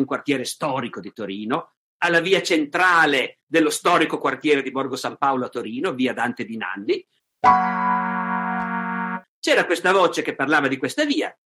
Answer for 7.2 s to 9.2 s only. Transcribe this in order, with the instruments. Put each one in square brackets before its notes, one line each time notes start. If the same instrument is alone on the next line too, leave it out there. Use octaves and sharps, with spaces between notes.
[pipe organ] F#3 A#3 [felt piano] F#5 B5 C#6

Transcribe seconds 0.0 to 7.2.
un quartiere storico di Torino, alla via centrale dello storico quartiere di Borgo San Paolo a Torino, via Dante di Nanni.